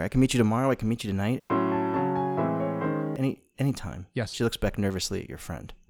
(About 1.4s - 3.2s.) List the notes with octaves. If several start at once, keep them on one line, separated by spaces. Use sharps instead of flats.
A2 F#3 C#4 C6
A5
C#3 F#3 C#4 A5
G#5
A2 E3 G#3 C4 E5
C#5
D#3 G#3 C#4 C5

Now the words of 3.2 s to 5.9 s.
Any anytime." Yes. She looks back nervously at your friend.